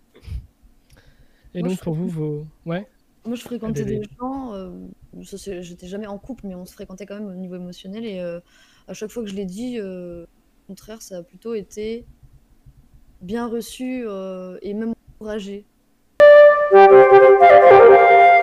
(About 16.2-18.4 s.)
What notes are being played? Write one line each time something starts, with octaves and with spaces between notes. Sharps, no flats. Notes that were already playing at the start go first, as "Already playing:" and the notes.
Already playing: D5
G4
C5
G4
C5
F5
D5
C5
G4
A#4
F5